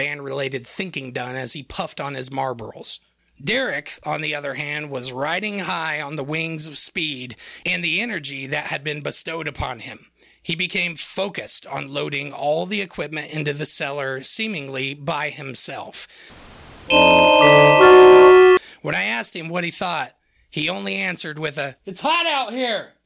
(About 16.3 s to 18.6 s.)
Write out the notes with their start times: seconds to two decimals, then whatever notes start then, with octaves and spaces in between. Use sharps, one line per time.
16.90 F2 D4 D#4 C5 D#7 E7 G7
17.41 D3 D6 B6
17.79 F#4 C#6 F6 A6
18.19 C#6